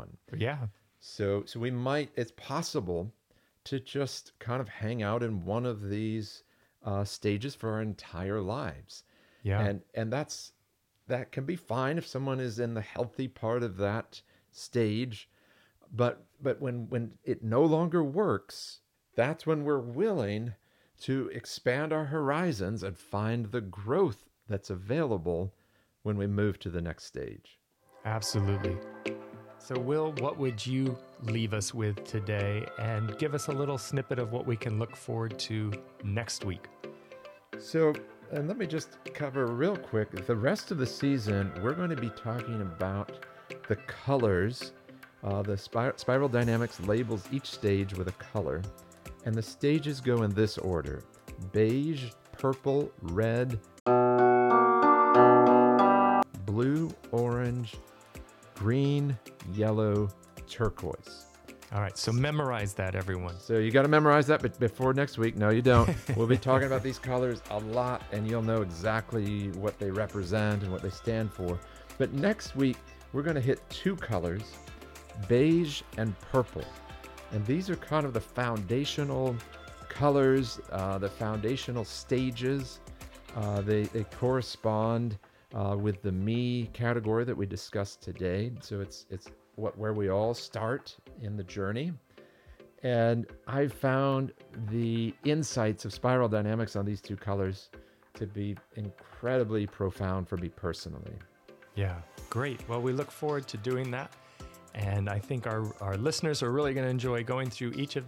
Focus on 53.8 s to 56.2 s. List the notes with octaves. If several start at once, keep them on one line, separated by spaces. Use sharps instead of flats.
B2
F#4
A#3
D4
B2
B2
G3